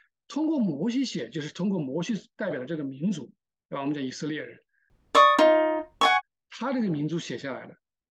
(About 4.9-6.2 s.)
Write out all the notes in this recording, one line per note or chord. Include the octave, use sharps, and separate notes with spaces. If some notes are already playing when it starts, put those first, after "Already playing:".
D5 C#6 D#6
D#4 F4
F#5 G#5 C#6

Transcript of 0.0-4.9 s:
通过摩西写，就是通过摩西代表的这个民族，对吧？我们叫以色列人，